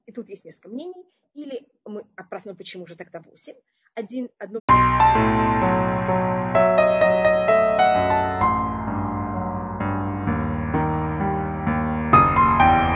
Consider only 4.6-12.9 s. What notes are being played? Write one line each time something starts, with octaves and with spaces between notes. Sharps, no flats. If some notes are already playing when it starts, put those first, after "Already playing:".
B1 C6
A5
A2
F#3
F#3
F#3 E5
D#5
F#3 D#5
D#5
A3 E5
F#5
F#2
A5
A1 C6
G2
F#3
G2
D#2
D#3
G3
D#2
F#1 D#6
C6
E2 G5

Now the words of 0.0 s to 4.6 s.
и тут есть несколько мнений, или мы празднуем, почему же тогда 8. Один, одно